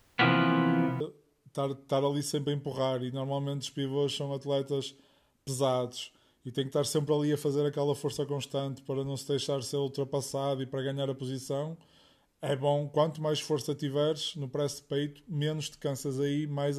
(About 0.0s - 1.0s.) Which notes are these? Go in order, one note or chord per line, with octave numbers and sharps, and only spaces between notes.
C3 E3 F3 A#3 B3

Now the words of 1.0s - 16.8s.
estar, estar ali sempre a empurrar. E normalmente os pivôs são atletas pesados e tem que estar sempre ali a fazer aquela força constante para não se deixar ser ultrapassado e para ganhar a posição. É bom, quanto mais força tiveres no press de peito, menos te cansas aí, mais